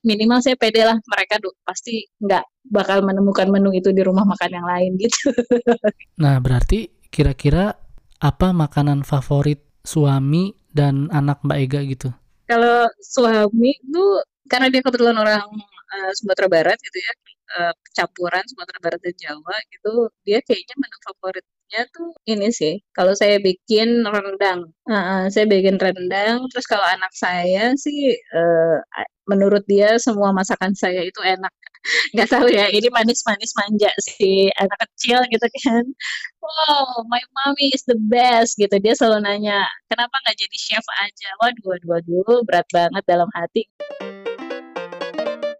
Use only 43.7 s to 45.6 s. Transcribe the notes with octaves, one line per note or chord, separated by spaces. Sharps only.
D5
C#5
G3 A#4 C5
A#4 C5
C4 E4
B4 C#5
F3 A#4 C5
C5
B4 C#5
A#3 D#4 D#5
C5 D5
D5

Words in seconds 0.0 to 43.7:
minimal saya pede lah mereka pasti nggak bakal menemukan menu itu di rumah makan yang lain gitu. Nah berarti kira-kira apa makanan favorit suami dan anak Mbak Ega gitu? Kalau suami itu karena dia kebetulan orang uh, Sumatera Barat gitu ya, uh, campuran Sumatera Barat dan Jawa gitu, dia kayaknya menu favorit bikinnya tuh ini sih, kalau saya bikin rendang, uh, saya bikin rendang, terus kalau anak saya sih, uh, menurut dia semua masakan saya itu enak. Nggak tahu ya, ini manis-manis manja sih, anak kecil gitu kan. Wow, my mommy is the best gitu. Dia selalu nanya, kenapa nggak jadi chef aja? Waduh, waduh, waduh, berat banget dalam hati.